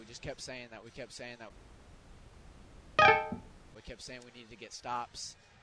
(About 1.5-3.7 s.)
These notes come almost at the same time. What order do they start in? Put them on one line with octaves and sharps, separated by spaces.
D#5 G#5 G5 A4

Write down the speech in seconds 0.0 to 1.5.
We just kept saying that. We kept saying that.